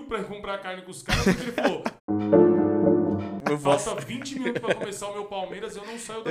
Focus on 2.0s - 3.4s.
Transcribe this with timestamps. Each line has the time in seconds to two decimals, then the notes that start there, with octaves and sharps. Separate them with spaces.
2.08 G#2
2.32 F3 A3 D4
2.58 G#2
2.82 F3 A3 D4
3.06 G2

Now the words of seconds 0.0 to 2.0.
pra ir comprar carne com os caras, porque ele falou: